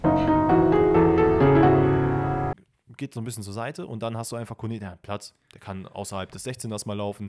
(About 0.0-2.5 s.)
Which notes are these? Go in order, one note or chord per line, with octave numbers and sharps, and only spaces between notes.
F#1 D#4
D#4
E3 F#4
G#4
E2 A4
A4
C#3 G#4
E4
F#4